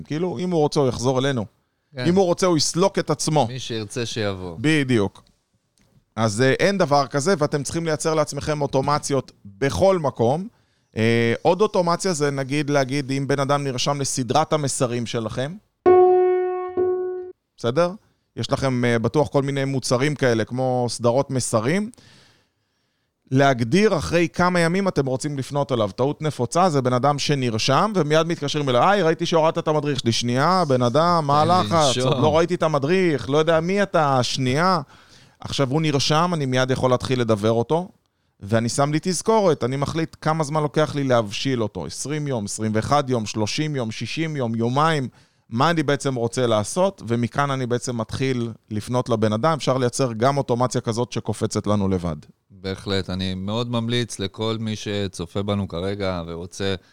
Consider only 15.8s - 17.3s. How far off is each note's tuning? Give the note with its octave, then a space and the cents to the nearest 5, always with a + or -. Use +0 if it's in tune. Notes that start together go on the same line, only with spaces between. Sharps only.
F#4 -20
F#4 -15